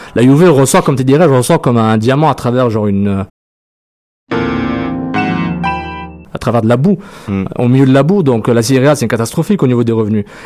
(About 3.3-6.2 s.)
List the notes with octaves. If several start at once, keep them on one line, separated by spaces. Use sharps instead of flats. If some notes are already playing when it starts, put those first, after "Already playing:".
A1 D#2 A#2 D3 E3 A#3 C4 A4
D#2 G#2 F3 F#5 E7
G5 B5 E7